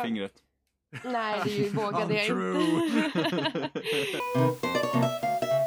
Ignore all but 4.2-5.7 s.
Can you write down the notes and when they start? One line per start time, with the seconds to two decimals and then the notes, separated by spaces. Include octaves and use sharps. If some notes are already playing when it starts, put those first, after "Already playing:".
Already playing: B4
4.34 C3 D#3
4.63 F2 C5
4.75 D5
4.83 C#5
4.93 C3 F3 A#3
5.02 E5
5.23 D2 F5
5.42 E5
5.51 C#3